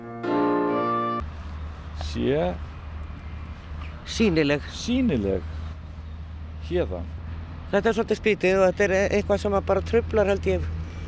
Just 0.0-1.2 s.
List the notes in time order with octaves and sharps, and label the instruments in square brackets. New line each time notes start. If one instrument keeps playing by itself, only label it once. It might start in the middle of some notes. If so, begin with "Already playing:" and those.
Already playing: [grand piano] A#2
F3 G#3 D4 F4
[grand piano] A#2 [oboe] D5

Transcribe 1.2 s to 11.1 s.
sé sínileg. sínileg hérðan Þetta er svolítið skrítið og þetta er eitthvað sem bara trublar held ég